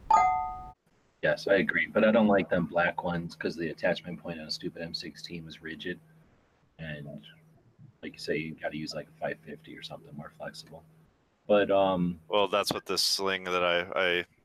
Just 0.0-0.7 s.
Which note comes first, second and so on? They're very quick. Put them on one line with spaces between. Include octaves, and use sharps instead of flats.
A5 D#6 F#5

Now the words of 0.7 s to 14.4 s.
Yes, I agree, but I don't like them black ones because the attachment point on a stupid M16 was rigid, and like you say, you got to use like a 550 or something more flexible. But um, Well, that's what this sling that I, I